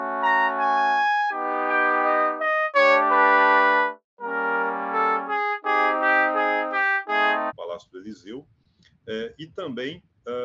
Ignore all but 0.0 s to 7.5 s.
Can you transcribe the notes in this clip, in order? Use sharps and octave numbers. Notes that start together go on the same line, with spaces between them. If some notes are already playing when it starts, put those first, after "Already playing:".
Already playing: A3 C#4 F#4
A#5
G#5
B3 D#4 G4
G5
D#5
D#5
A3 D4 G4 C#5
B4
G3 A#3 C#4 A#4
A4
G#4
C4 D#4 G4 G#4
G4
G#4
G4
A3 C4 D#4 G#4